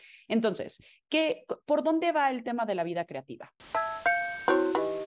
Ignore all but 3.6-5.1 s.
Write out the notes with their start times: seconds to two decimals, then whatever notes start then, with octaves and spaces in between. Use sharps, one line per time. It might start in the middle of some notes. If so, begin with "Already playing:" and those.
3.75 E5 A5 E6 G#6
4.06 F5 G6 C#7
4.48 C4 E4 F#4 C#5 F#6
4.75 E3 D#4 G4 D#5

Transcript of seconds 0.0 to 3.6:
entonces, ¿qué, ¿por dónde va el tema de la vida creativa?